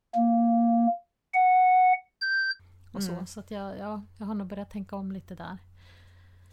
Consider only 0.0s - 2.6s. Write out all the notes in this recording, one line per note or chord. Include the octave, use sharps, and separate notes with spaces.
A#3
F#5
G6